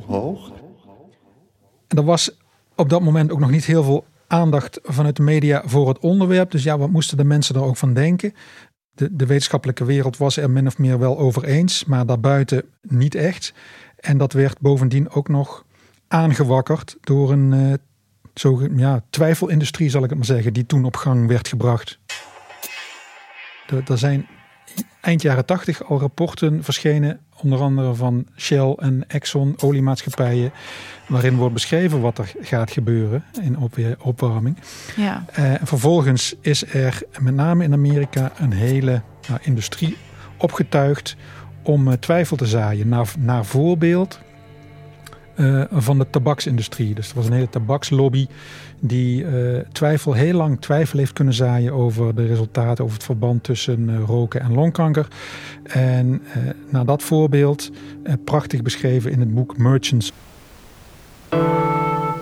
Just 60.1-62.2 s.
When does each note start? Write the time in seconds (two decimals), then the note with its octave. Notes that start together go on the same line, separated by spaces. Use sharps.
61.32 D3 E3 A4 E5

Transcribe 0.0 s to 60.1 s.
hoog? En er was op dat moment ook nog niet heel veel aandacht vanuit de media voor het onderwerp. Dus ja, wat moesten de mensen er ook van denken? De, de wetenschappelijke wereld was er min of meer wel over eens, maar daarbuiten niet echt. En dat werd bovendien ook nog aangewakkerd door een uh, zo, ja, twijfelindustrie, zal ik het maar zeggen, die toen op gang werd gebracht. Er, zijn eind jaren tachtig al rapporten verschenen, onder andere van Shell en Exxon, oliemaatschappijen, waarin wordt beschreven wat er gaat gebeuren in opwarming. Ja. Uh, vervolgens is er met name in Amerika een hele industrie opgetuigd om uh, twijfel te zaaien. Naar, naar voorbeeld uh, van de tabaksindustrie. Dus er was een hele tabakslobby die uh, twijfel, heel lang twijfel heeft kunnen zaaien over de resultaten, over het verband tussen uh, roken en longkanker. En naar dat voorbeeld, prachtig beschreven in het boek Merchants